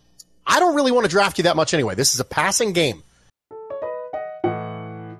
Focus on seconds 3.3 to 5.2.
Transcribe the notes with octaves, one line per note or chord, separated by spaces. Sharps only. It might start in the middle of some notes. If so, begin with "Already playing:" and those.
A4
C#5
B4 D#5
D#5 F#5
A2 E3 D#5 F#5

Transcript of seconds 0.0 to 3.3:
I don't really want to draft you that much anyway. This is a passing game,